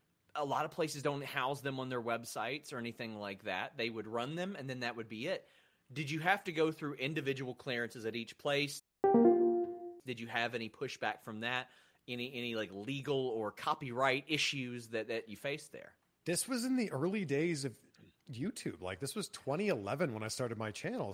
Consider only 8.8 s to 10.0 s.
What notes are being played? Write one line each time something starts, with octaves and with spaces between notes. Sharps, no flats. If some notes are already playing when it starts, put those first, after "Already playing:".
G4
A#3
F4